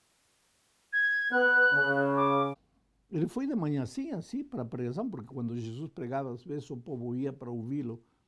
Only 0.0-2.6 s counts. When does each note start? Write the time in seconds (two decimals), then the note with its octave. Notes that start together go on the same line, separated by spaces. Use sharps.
0.93 G#6
1.32 B3 F#6
1.73 C#3
2.17 D6